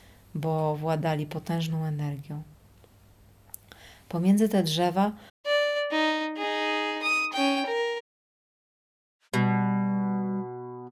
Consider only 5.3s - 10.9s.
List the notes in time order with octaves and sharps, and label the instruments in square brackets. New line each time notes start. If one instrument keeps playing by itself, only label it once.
[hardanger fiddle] D5
D#4
D#4 G#4
D#6
C#4 G5
A#4
[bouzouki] B2 [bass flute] G3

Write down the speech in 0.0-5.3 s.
bo władali potężną energią. Pomiędzy te drzewa